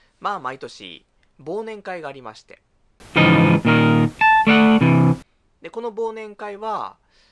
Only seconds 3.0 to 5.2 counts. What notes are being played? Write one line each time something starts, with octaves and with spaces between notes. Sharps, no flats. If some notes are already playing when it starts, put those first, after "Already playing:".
C#2 G#2 E3 F3 D#4 D#5
A#2 D#3 A#4
A5
A3 D5 F5 F#5
C3 E3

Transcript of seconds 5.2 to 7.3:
で、この忘年会は、